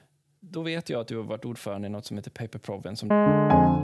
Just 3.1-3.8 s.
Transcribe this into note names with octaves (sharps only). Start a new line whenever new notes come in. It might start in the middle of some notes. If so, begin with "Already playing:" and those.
Already playing: G#3
D3
F2 G#5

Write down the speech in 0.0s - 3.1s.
Då vet jag att du har varit ordförande i något som heter Paper Province som